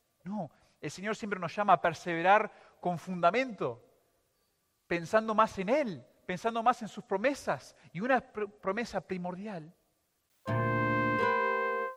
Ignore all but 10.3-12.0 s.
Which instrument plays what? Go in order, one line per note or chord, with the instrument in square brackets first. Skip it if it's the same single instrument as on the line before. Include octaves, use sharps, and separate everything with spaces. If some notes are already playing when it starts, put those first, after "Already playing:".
[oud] D2 A#2 [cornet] C5
[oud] A#3 G4 B4